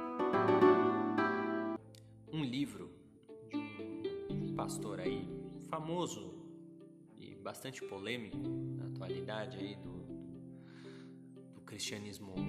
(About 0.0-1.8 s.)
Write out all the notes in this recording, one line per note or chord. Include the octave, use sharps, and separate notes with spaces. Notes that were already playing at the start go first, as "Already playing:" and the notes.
Already playing: B3 E4
D4 F#4
A2 F#3 E4 G4
D4 F#4
D4 F#4
E4 G4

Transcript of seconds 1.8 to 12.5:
um livro de um pastor aí famoso e bastante polêmico na atualidade aí do, do cristianismo